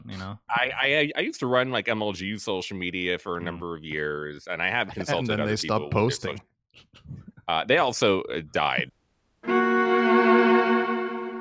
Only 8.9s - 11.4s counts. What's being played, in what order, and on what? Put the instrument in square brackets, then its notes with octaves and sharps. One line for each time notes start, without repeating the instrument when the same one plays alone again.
[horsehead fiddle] A#3 F#4